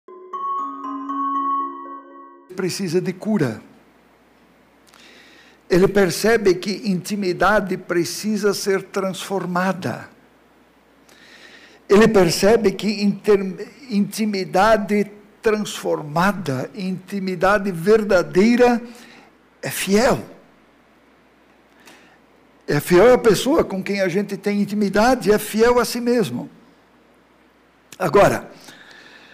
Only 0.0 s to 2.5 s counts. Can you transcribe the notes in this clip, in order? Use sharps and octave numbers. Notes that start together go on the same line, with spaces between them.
F#4
F#4 C#6
C#4 D#6
C#4 C6
C#4 C#6
F4 C#6
F4
C#5
F4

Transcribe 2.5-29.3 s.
precisa de cura. Ele percebe que intimidade precisa ser transformada ele percebe que intimidade transformada, intimidade verdadeira é fiel. É fiel à pessoa com quem a gente tem intimidade, é fiel a si mesmo. Agora,